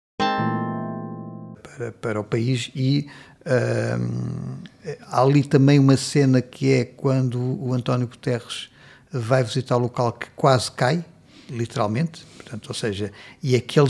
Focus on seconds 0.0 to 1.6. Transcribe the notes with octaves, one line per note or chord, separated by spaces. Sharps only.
G#3 C4 D#4 A#4 A5
A#2 E3 A3